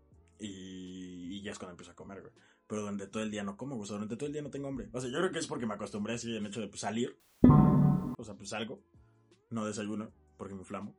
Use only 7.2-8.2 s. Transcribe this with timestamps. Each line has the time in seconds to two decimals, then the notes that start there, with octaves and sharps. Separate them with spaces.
7.44 B3
7.49 D3
7.53 G#3
7.58 F#3